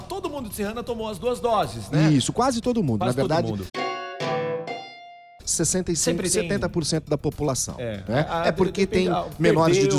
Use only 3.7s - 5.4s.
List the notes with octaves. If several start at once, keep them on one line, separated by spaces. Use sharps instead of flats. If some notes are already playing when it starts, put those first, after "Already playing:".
F#4 C#5 F5
A2 D3 E3
F5